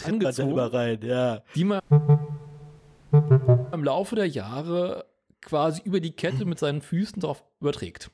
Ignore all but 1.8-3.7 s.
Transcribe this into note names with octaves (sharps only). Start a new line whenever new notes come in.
D3
D3
D3
C3
B2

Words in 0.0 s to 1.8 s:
angezogen, rein, ja. die man